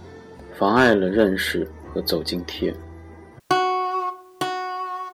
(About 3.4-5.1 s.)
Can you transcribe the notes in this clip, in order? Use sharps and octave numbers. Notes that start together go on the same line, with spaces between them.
F#4
F#4